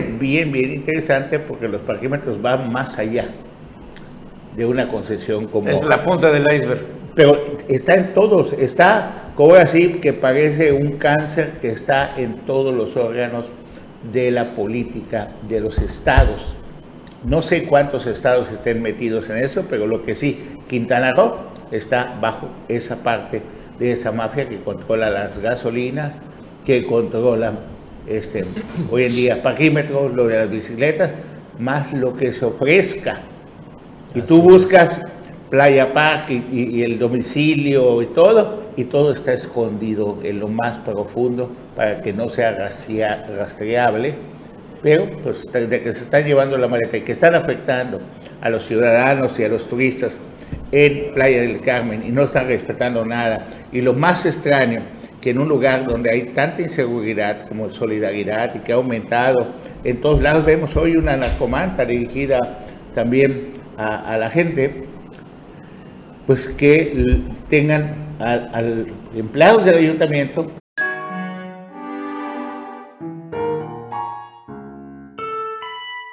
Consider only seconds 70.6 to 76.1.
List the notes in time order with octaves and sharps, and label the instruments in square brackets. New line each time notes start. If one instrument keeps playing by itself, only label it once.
[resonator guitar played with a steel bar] D#3 G#3 F#4 [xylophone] G#6
[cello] F#3
[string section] B3 D4 G4 G#4
[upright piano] E3
D#2 G#2 A#4
A#2 F#5
G#5 A#5 C#6
C#2
[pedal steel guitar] A4
B5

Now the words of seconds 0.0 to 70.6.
bien, bien interesante porque los parquímetros van más allá de una concesión como... Es la punta del iceberg. Pero está en todos, está, como así, que parece un cáncer que está en todos los órganos de la política de los estados no sé cuántos estados estén metidos en eso, pero lo que sí, Quintana Roo está bajo esa parte de esa mafia que controla las gasolinas, que controla este, hoy en día paquímetros, lo de las bicicletas, más lo que se ofrezca. Y tú buscas Playa Park y, el domicilio y todo, y todo está escondido en lo más profundo para que no sea rastreable pero pues de que se está llevando la maleta y que están afectando a los ciudadanos y a los turistas en Playa del Carmen y no están respetando nada. Y lo más extraño, que en un lugar donde hay tanta inseguridad como solidaridad y que ha aumentado, en todos lados vemos hoy una narcomanta dirigida también a, la gente, pues que tengan al, empleados del ayuntamiento